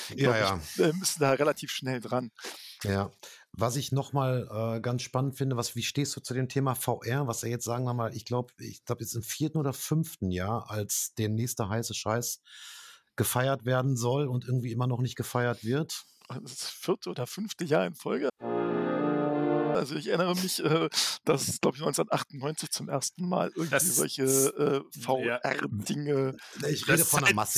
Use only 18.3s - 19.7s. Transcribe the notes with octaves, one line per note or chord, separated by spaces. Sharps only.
A#2 F3 A#3 D4 G#4
C3
D3
D#3 A#3 D4 F4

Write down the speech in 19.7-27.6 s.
Also ich erinnere mich, äh, dass, glaube ich, 1998 zum ersten Mal irgendwie Das- solche äh, VR-Dinge. Ich rede Das von der Zeit, Masse.